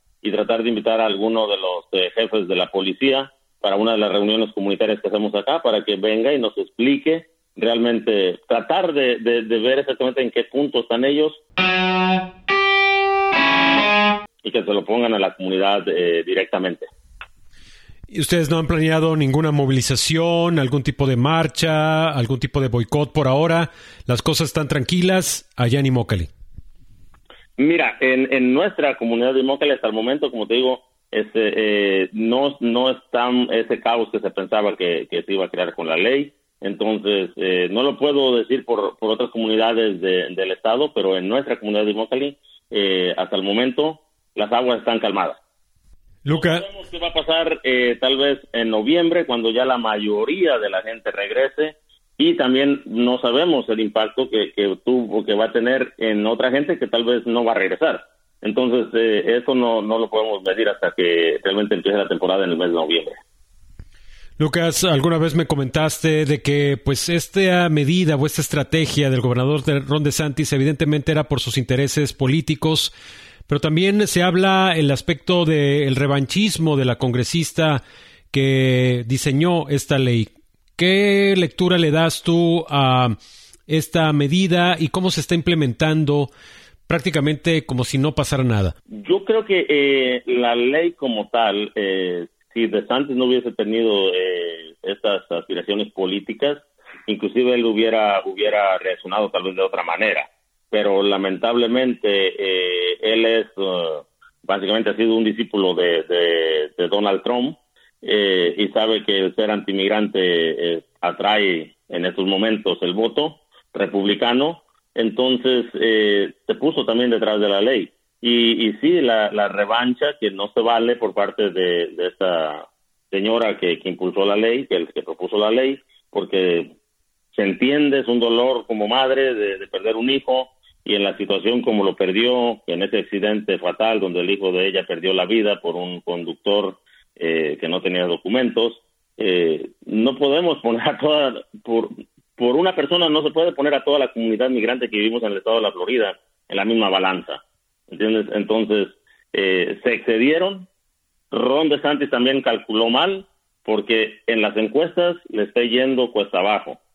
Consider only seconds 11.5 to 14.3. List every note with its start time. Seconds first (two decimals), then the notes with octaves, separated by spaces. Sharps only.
11.59 F#3
12.50 G4
13.33 C#4 E4
13.77 G#3